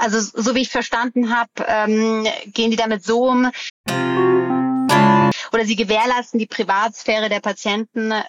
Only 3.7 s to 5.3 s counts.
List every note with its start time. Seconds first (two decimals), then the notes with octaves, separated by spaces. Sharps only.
3.88 C3 F3 F4
4.17 F#4
4.50 C4
4.89 C#3 G#3 D4 E4 F4 A5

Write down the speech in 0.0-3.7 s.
also so wie ich verstanden habe, ähm, gehen die damit so um